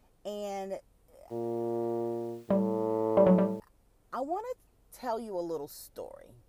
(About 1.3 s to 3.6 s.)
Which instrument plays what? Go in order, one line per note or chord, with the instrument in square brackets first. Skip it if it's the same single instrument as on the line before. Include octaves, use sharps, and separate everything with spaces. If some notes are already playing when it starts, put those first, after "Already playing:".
Already playing: [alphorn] A#2
[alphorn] A2 [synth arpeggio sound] G3
[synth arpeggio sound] G3
F#3
G3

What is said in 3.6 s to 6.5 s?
I want to tell you a little story.